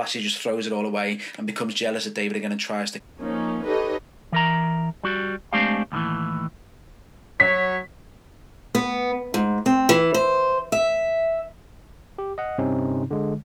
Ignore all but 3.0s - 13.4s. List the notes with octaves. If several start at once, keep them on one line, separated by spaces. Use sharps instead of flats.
F3 A#3 C#4 D#4
D#4 G4 A4 B4 C#5 D#5
E3 A#4 A#5
G3 F#4
G#3 A3 C4 D4 G4 F5
D#2 A2 D#3 E3
F#3 C#5 B6
B3
G#2
C4
E3
C5
E5
G4
D#5 F#5
G2 C3 C4 C#4 D#4
D3 G#3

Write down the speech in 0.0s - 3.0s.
actually just throws it all away and becomes jealous of David again and tries to